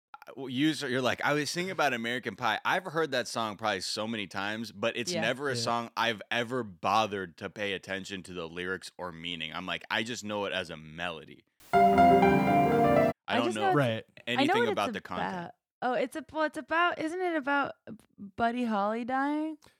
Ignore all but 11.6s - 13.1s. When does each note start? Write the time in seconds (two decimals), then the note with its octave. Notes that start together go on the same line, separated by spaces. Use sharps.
11.73 G3 F5
11.92 F2
11.98 F5
12.10 G3
12.22 G5
12.29 D3
12.47 D3 F5
12.66 A#3
12.72 F5
12.84 F2 D5
12.96 E5